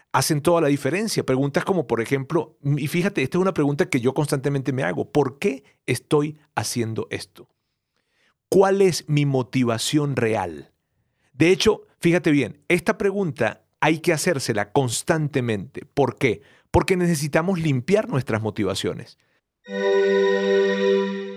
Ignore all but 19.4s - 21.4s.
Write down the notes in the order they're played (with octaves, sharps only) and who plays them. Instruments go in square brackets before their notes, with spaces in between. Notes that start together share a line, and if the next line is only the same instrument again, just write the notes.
[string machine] G3 B4 A#6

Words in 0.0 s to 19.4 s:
hacen toda la diferencia. Preguntas como, por ejemplo, y fíjate, esta es una pregunta que yo constantemente me hago, ¿por qué estoy haciendo esto? ¿Cuál es mi motivación real? De hecho, fíjate bien, esta pregunta hay que hacérsela constantemente. ¿Por qué? Porque necesitamos limpiar nuestras motivaciones.